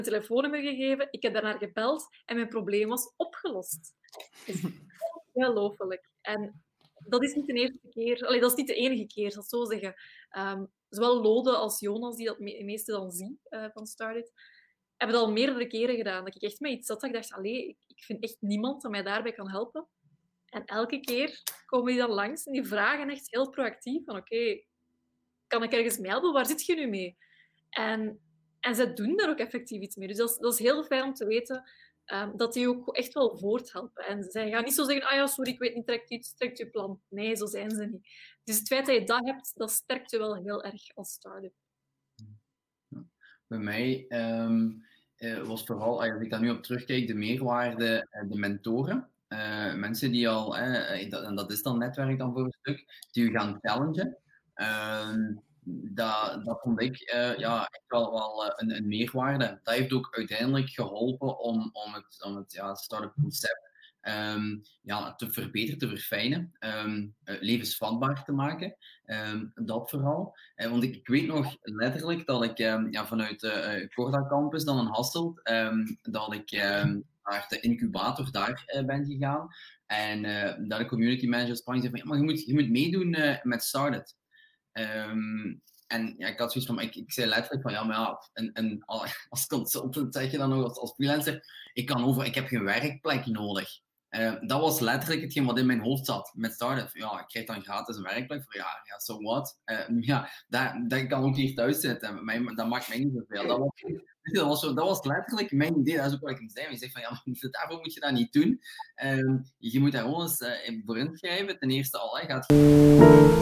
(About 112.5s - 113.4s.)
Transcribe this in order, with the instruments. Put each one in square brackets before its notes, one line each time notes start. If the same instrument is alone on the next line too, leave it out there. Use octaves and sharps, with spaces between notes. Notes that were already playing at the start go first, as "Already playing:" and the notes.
Already playing: [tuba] D3
[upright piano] E3 A3 E4 A#4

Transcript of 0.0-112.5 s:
telefoonnummer gegeven. Ik heb daarnaar gebeld en mijn probleem was opgelost. is ongelooflijk. En dat is niet de eerste keer, allee, dat is niet de enige keer, zal ik zo zeggen. Um, zowel Lode als Jonas, die dat me meeste dan zien uh, van Started, hebben dat al meerdere keren gedaan. Dat ik echt met iets zat dat ik dacht, allee, ik, vind echt niemand dat mij daarbij kan helpen. En elke keer komen die dan langs en die vragen echt heel proactief van oké, kan ik ergens mee helpen? Waar zit je nu mee? En, en ze doen daar ook effectief iets mee. Dus dat is, heel fijn om te weten um, dat die ook echt wel voorthelpen. En zij gaan niet zo zeggen, ah ja, sorry, ik weet niet, trekt u, trekt je plan. Nee, zo zijn ze niet. Dus het feit dat je dat hebt, dat sterkt je wel heel erg als start-up. Bij mij um, uh, was vooral, als ik daar nu op terugkijk, de meerwaarde uh, de mentoren. Uh, mensen die al, en dat is dan netwerk dan voor een stuk, die u gaan challengen. Ehm, dat, dat vond ik ja, echt wel, wel een, een, meerwaarde. Dat heeft ook uiteindelijk geholpen om, om het, om het ja, start-up concept um, ja, te verbeteren, te verfijnen, um, levensvatbaar te maken. Um, dat vooral. Uh, want ik, ik, weet nog letterlijk dat ik ja, vanuit de uh, Corda Campus dan een Hasselt, dat ik naar de incubator daar ben gegaan. En dat de community manager en zei van, ja, maar je moet, je moet meedoen met Started. En ja, ik had zoiets van, ik, ik zei letterlijk van, ja, maar als consultant zeg je dan nog, als, als freelancer, ik kan over, ik heb geen werkplek nodig. Uh, dat was letterlijk hetgeen wat in mijn hoofd zat met Startup. Ja, ik krijg dan gratis een werkplek voor ja, ja, so what? Uh, ja, dat, dat kan ook hier thuis zitten. Mij, dat maakt mij niet zoveel. Dat was, dat, was dat was letterlijk mijn idee. Dat is ook wat ik hem zei. Je zegt van, ja, daarvoor moet je dat niet doen. Uh, je moet daar gewoon eens uh, voor inschrijven. Ten eerste al, hè, gaat